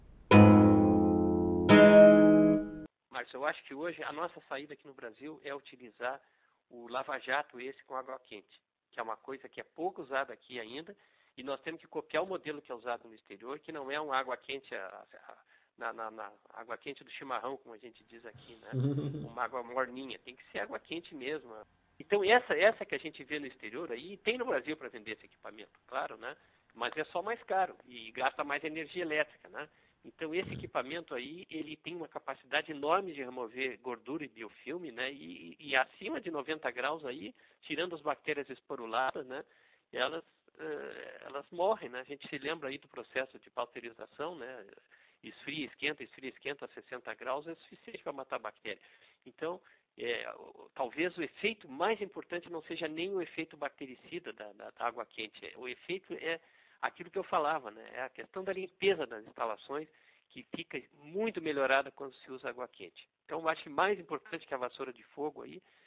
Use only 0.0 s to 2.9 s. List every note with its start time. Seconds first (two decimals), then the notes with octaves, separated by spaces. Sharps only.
0.31 F2 G#2 B4
1.69 E3 G#3 D#4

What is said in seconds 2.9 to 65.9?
Márcio, eu acho que hoje a nossa saída aqui no Brasil é utilizar o lava-jato esse com água quente, que é uma coisa que é pouco usada aqui ainda, e nós temos que copiar o modelo que é usado no exterior, que não é uma água quente a, a, na, na, na, água quente do chimarrão, como a gente diz aqui, né? Uma água morninha. Tem que ser água quente mesmo. Então essa essa que a gente vê no exterior aí tem no Brasil para vender esse equipamento, claro, né? Mas é só mais caro e gasta mais energia elétrica, né? Então esse equipamento aí ele tem uma capacidade enorme de remover gordura e biofilme, né? E, e acima de 90 graus aí, tirando as bactérias esporuladas, né? Elas uh, elas morrem, né? A gente se lembra aí do processo de pasteurização, né? esfria, esquenta, esfria, esquenta a 60 graus é suficiente para matar a bactéria. Então, é, talvez o efeito mais importante não seja nem o efeito bactericida da, da, da, água quente. O efeito é aquilo que eu falava, né? É a questão da limpeza das instalações que fica muito melhorada quando se usa água quente. Então, eu acho mais importante que a vassoura de fogo aí,